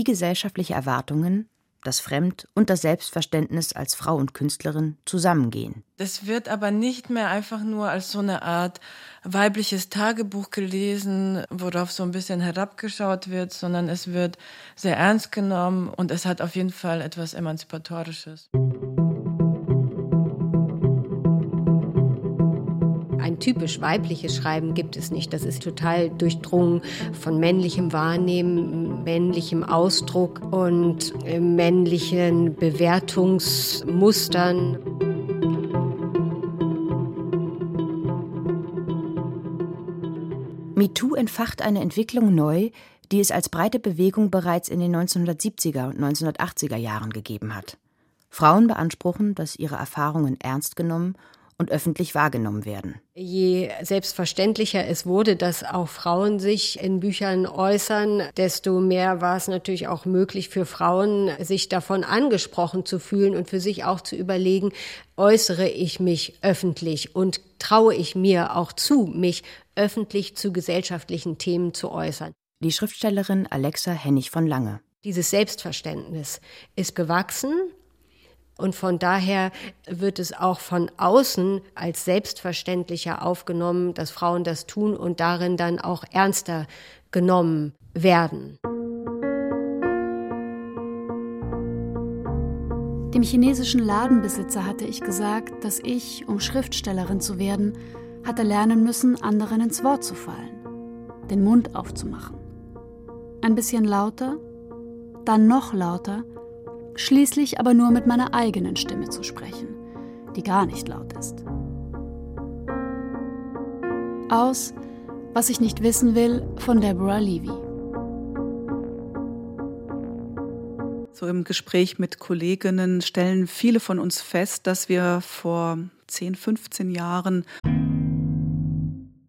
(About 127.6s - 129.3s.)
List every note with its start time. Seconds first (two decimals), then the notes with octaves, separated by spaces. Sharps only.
127.64 F#1 D#3 A#3 C4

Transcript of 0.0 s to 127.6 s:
gesellschaftliche Erwartungen, das Fremd- und das Selbstverständnis als Frau und Künstlerin zusammengehen. Das wird aber nicht mehr einfach nur als so eine Art weibliches Tagebuch gelesen, worauf so ein bisschen herabgeschaut wird, sondern es wird sehr ernst genommen und es hat auf jeden Fall etwas Emanzipatorisches. Typisch weibliches Schreiben gibt es nicht. Das ist total durchdrungen von männlichem Wahrnehmen, männlichem Ausdruck und äh, männlichen Bewertungsmustern. MeToo entfacht eine Entwicklung neu, die es als breite Bewegung bereits in den 1970er und 1980er Jahren gegeben hat. Frauen beanspruchen, dass ihre Erfahrungen ernst genommen und öffentlich wahrgenommen werden. Je selbstverständlicher es wurde, dass auch Frauen sich in Büchern äußern, desto mehr war es natürlich auch möglich für Frauen, sich davon angesprochen zu fühlen und für sich auch zu überlegen, äußere ich mich öffentlich und traue ich mir auch zu, mich öffentlich zu gesellschaftlichen Themen zu äußern. Die Schriftstellerin Alexa Hennig von Lange. Dieses Selbstverständnis ist gewachsen und von daher wird es auch von außen als selbstverständlicher aufgenommen, dass Frauen das tun und darin dann auch ernster genommen werden. Dem chinesischen Ladenbesitzer hatte ich gesagt, dass ich, um Schriftstellerin zu werden, hatte lernen müssen, anderen ins Wort zu fallen, den Mund aufzumachen. Ein bisschen lauter, dann noch lauter schließlich aber nur mit meiner eigenen Stimme zu sprechen, die gar nicht laut ist. Aus Was ich nicht wissen will von Deborah Levy. So im Gespräch mit Kolleginnen stellen viele von uns fest, dass wir vor 10, 15 Jahren,